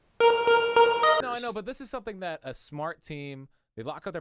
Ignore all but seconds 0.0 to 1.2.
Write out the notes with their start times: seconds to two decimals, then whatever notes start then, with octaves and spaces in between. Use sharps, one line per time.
0.20 A#4
0.47 A#4
0.76 A#4
1.03 D#5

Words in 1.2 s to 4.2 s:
no, I know, but this is something that a smart team they lock up their